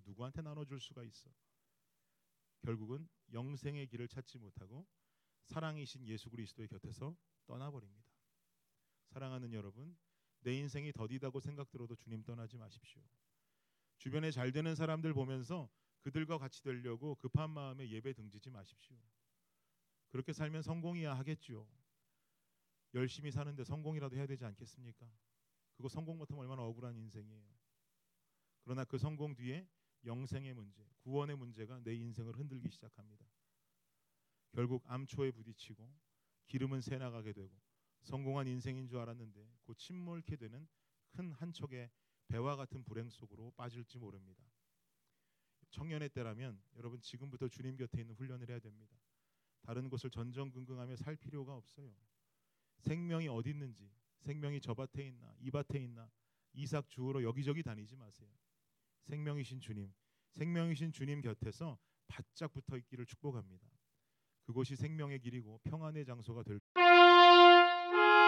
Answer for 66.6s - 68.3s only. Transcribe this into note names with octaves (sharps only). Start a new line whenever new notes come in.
F4
F4 G#4